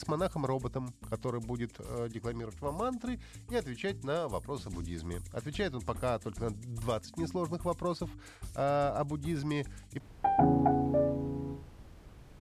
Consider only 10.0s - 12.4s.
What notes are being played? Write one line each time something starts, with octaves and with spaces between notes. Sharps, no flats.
G5
E2 C#3 E3 F#5
F#5
D5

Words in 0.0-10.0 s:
с монахом-роботом, который будет э, декламировать вам мантры и отвечать на вопросы о буддизме. Отвечает он пока только на 20 несложных вопросов а, о буддизме и